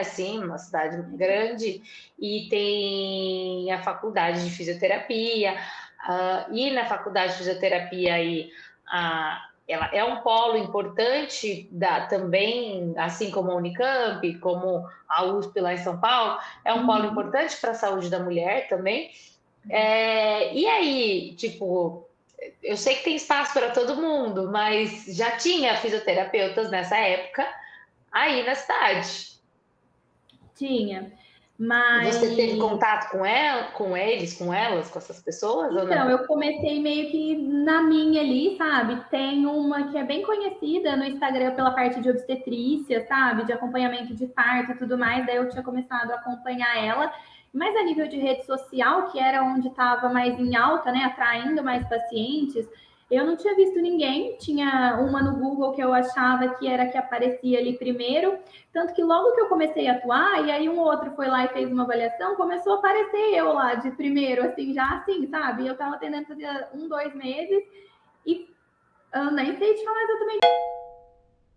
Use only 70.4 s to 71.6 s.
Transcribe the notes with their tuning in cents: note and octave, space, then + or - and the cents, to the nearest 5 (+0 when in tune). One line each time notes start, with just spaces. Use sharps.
B4 +0 F5 -15 G#5 +0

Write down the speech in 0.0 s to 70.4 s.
Assim, uma cidade grande, e tem a faculdade de fisioterapia, Uh, e na faculdade de fisioterapia aí, ela é um polo importante da, também, assim como a Unicamp, como a USP lá em São Paulo, é um uhum. polo importante para a saúde da mulher também. É, e aí, tipo, eu sei que tem espaço para todo mundo, mas já tinha fisioterapeutas nessa época aí na cidade. Tinha. Mas... Você teve contato com ela, com eles, com elas, com essas pessoas? Então, eu comecei meio que na minha ali, sabe? Tem uma que é bem conhecida no Instagram pela parte de obstetrícia, sabe? De acompanhamento de parto e tudo mais. Daí eu tinha começado a acompanhar ela. Mas a nível de rede social, que era onde estava mais em alta, né? Atraindo mais pacientes, eu não tinha visto ninguém, tinha uma no Google que eu achava que era que aparecia ali primeiro, tanto que logo que eu comecei a atuar, e aí um outro foi lá e fez uma avaliação, começou a aparecer eu lá de primeiro, assim, já assim, sabe? Eu tava atendendo fazia um, dois meses, e eu nem sei te falar exatamente